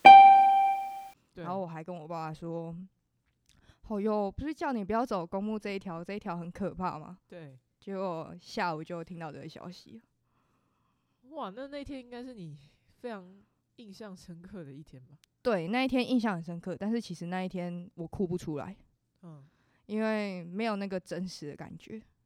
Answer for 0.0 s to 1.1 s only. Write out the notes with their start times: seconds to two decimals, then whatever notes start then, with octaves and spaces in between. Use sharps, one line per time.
0.06 G5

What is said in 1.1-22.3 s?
然后我还跟我爸爸说：“哦哟，不是叫你不要走公墓这一条，这一条很可怕吗？”对，结果下午就听到这个消息。哇，那那天应该是你非常印象深刻的一天吧？对，那一天印象很深刻，但是其实那一天我哭不出来，嗯，因为没有那个真实的感觉，